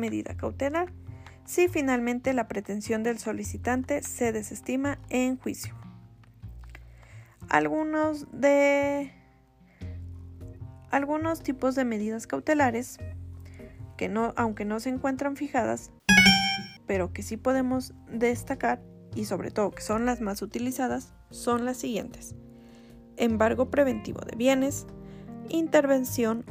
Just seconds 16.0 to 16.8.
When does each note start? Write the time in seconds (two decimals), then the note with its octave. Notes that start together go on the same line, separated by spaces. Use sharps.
16.09 G#5
16.17 F#5
16.26 G5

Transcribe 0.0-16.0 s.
medida cautelar, si finalmente la pretensión del solicitante se desestima en juicio. Algunos de algunos tipos de medidas cautelares que no, aunque no se encuentran fijadas,